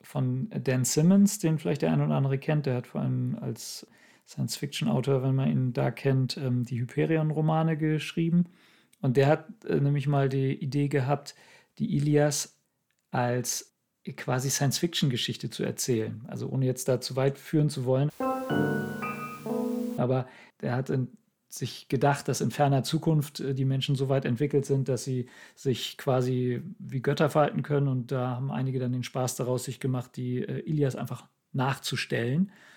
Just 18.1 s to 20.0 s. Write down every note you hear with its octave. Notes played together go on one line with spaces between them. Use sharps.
C4 C5 E6
G#2 D3 A#3 F#4 F#6
D#6 D7 E7
A3 B3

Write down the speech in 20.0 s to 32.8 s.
aber der hat sich gedacht, dass in ferner Zukunft äh, die Menschen so weit entwickelt sind, dass sie sich quasi wie Götter verhalten können. Und da haben einige dann den Spaß daraus sich gemacht, die äh, Ilias einfach nachzustellen.